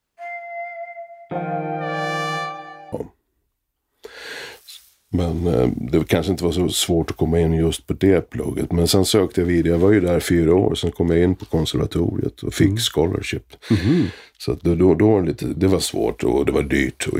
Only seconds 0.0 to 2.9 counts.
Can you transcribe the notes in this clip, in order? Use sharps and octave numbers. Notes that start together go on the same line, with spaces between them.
F5
D#3 F3 F4 G5
D5